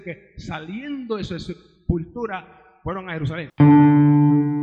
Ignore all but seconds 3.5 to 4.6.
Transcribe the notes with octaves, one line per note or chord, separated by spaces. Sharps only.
D3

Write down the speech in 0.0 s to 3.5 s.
que saliendo de su sepultura fueron a Jerusalén.